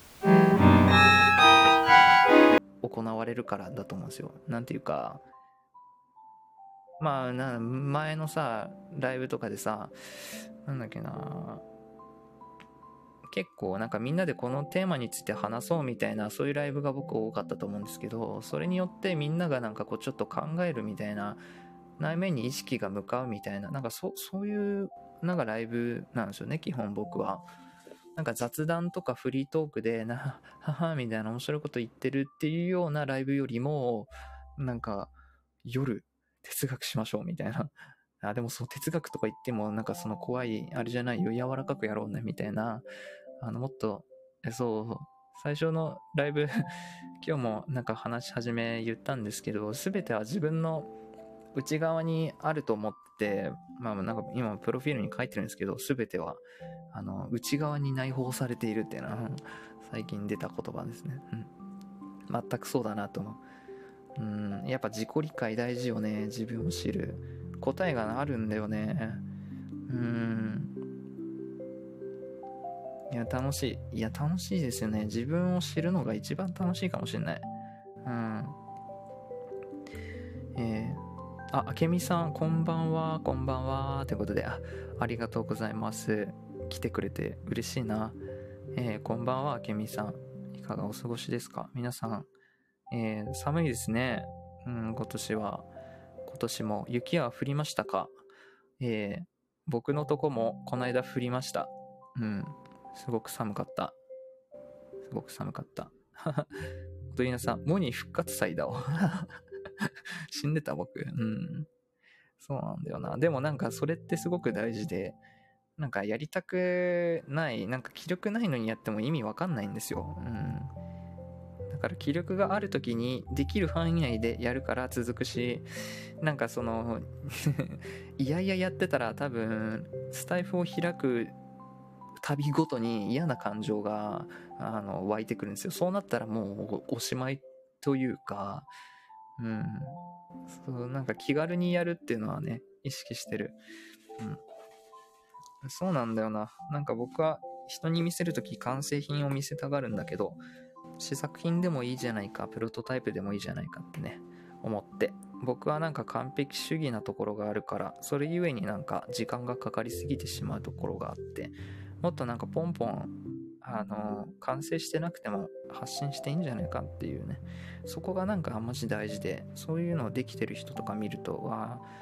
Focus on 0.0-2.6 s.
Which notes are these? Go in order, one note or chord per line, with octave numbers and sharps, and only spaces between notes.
E3 F#3 G#3 G4
F#2 B2 G3 A#3 D4 D#4
G#5 E6 A#6
E4 A#4 G5 D#6 G6
F#5 G5 B5 F6 F#6 G#6
C#4 D#4 F4 G#4 B4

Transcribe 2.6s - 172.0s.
行われるからだと思うんですよ。なんていうか、まあ、前のさ、ライブとかでさ、なんだっけな、結構なんかみんなでこのテーマについて話そうみたいなそういうライブが僕多かったと思うんですけどそれによってみんながなんかこうちょっと考えるみたいな内面に意識が向かうみたいななんかそそういうなんかライブなんですよね基本僕は。なんか雑談とかフリートークでな、ははみたいな面白いこと言ってるっていうようなライブよりもなんか夜哲学しましょうみたいな。あ、でもそう哲学とか言ってもなんかその怖い、あれじゃないよ、柔らかくやろうねみたいな。あの、もっと、えそう、最初のライブ今日もなんか話し始め言ったんですけど、すべては自分の内側にあると思って、まあなんか今プロフィールに書いてるんですけど、すべては、あの、内側に内包されているっていうのは、最近出た言葉ですね。うん。全くそうだなと思う。うん、やっぱ自己理解大事よね。自分を知る。答えがあるんだよね。うん。いや、楽しい。いや、楽しいですよね。自分を知るのが一番楽しいかもしれない。うん。えーあ、あけみさん、こんばんは、こんばんは。ということで、あ、ありがとうございます。来てくれて嬉しいな。えー、こんばんは、あけみさん。いかがお過ごしですか？皆さん。えー、寒いですね。うん、今年は。今年も雪は降りましたか？えー、僕のとこもこの間降りました。うん、すごく寒かった。すごく寒かった。おとりなさん、モニー復活祭だわ。死んでた僕。うん。そうなんだよな。でもなんかそれってすごく大事で、なんかやりたくない、なんか気力ないのにやっても意味わかんないんですよ。うん。から気力がある時にできる範囲内でやるから続くし、なんかそのいやいややってたら多分、スタイフを開く旅ごとに嫌な感情が、あの、湧いてくるんですよ。そうなったらもうおしまいというか、うん。そう、なんか気軽にやるっていうのはね、意識してる。うん。そうなんだよな。なんか僕は人に見せるとき完成品を見せたがるんだけど、試作品でもいいじゃないか、プロトタイプでもいいじゃないかってね、思って。僕はなんか完璧主義なところがあるから、それゆえになんか時間がかかりすぎてしまうところがあって、もっとなんかポンポンあの、完成してなくても発信していいんじゃないかっていうね。そこがなんかマジ大事で、そういうのをできてる人とか見ると、わ